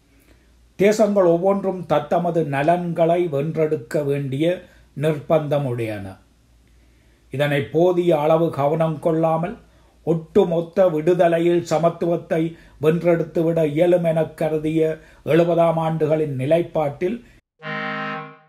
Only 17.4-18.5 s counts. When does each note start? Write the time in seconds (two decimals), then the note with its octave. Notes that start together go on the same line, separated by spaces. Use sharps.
17.61 D#3 G#3 C4